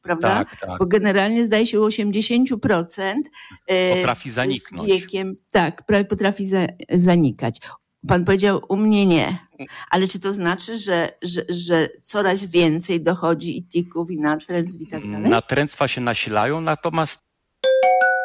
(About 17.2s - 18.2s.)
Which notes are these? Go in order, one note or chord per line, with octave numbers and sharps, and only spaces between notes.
C5
F#5
F#6